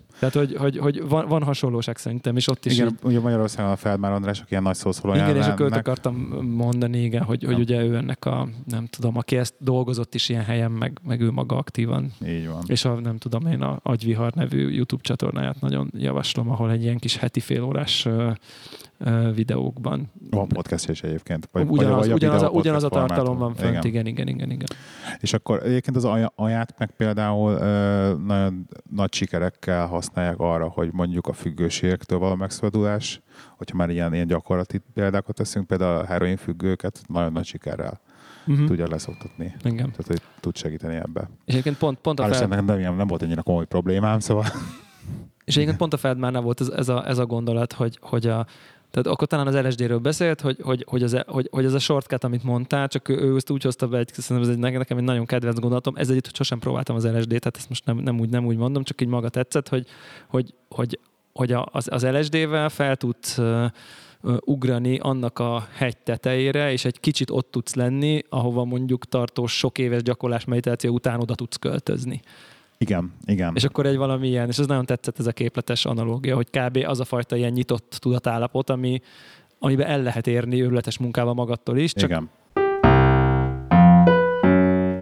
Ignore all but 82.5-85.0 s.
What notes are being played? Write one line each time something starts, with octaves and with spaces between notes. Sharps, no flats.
G4
C2
F2
B4
F#2